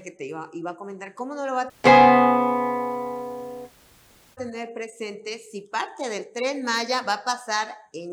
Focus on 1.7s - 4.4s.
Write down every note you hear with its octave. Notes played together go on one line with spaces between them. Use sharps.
C#3 B3 C5 G#5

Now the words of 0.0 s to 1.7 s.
que te iba, iba a comentar. ¿Cómo no lo va a